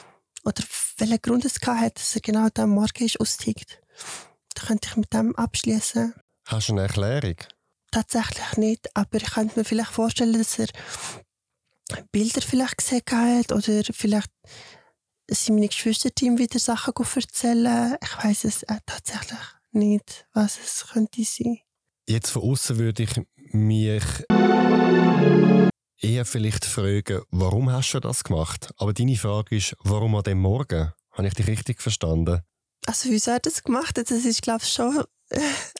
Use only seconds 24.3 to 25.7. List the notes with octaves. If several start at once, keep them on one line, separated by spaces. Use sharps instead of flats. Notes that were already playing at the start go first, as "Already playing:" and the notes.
Already playing: F3 G#3 B3 F4 F#4 A4 F#5 A5
D3 F#3 A3 F4 G#4 G#5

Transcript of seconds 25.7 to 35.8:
eher vielleicht fragen, warum hast du das gemacht? Aber deine Frage ist, warum an dem Morgen? Habe ich dich richtig verstanden? Also wieso hat er das gemacht? Das ist, glaube ich, schon